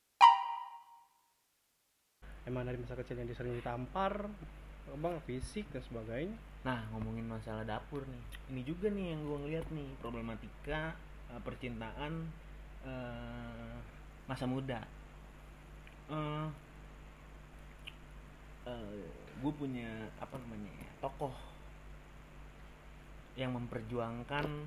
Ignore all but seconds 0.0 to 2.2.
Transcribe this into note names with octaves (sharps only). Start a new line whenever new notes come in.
G5 A#5 B5